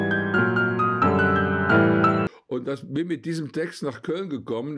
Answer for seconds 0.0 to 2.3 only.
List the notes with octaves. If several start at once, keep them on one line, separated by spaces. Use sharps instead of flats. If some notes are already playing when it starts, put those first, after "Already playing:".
Already playing: G#2 E3 G3 G#6
G6
A#2 F#3 F6
F6
D#6
F#2 D3 G3 E6
F#6
G6
A2 E3 G3 F6
E6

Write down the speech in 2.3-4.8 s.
Und das bin mit diesem Text nach Köln gekommen.